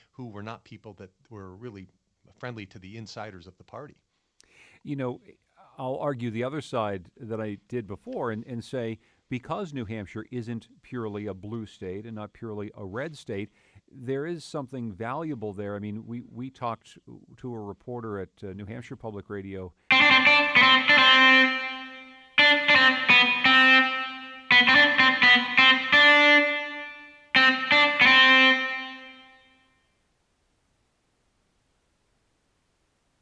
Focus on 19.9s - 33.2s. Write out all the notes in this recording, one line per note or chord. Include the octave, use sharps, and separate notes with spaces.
C4
D4
C4
D4
B3
C4
D4
C4
D4
D4
C4
B3
C4
B3
C4
D4
C4
B3
C4
D4
C4
D4
B3
C4